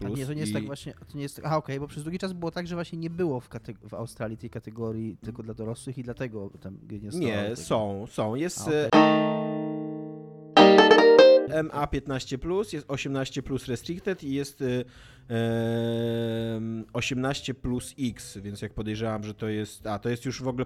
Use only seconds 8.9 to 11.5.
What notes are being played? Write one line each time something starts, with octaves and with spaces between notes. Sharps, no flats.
D#3 A3 D#4
G3 A#3 D#4 G4
A4
A4
A#4
C5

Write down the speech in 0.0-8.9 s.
Plus nie, to nie jest i... tak właśnie, to nie jest, aha okej, okay, bo przez długi czas było tak, że właśnie nie było w, w Australii tej kategorii tylko dla dorosłych i dlatego tam nie. Nie, tego. są, są. Jest A, okay.